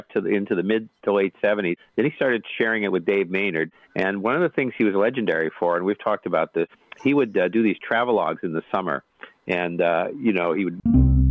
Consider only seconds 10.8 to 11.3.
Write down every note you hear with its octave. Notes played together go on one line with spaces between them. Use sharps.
A#3
C2 C3 C4